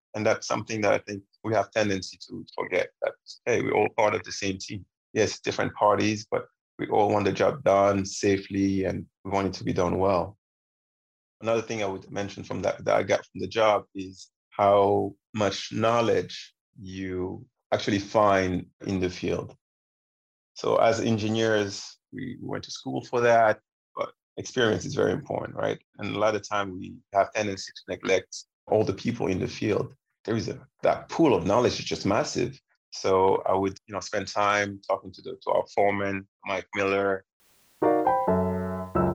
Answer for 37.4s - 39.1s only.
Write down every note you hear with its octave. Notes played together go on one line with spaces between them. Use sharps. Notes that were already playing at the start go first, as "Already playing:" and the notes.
D#4 F#4 A#4 D5 F5
C5 G5 B5
F#2 A4 E5
C#2 F#2 E6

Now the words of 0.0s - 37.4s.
And that's something that I think we have tendency to forget that, hey, we're all part of the same team. Yes, different parties, but we all want the job done safely and we want it to be done well. Another thing I would mention from that that I got from the job is how much knowledge you actually find in the field. So as engineers, we went to school for that, but experience is very important, right? And a lot of time we have tendency to neglect all the people in the field. There is a that pool of knowledge is just massive. So I would, you know, spend time talking to the to our foreman, Mike Miller.